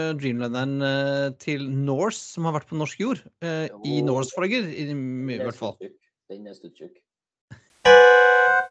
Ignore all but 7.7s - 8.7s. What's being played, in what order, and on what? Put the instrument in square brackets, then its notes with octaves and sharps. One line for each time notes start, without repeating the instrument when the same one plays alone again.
[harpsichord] B4 D5 G#5 [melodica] C5 F#5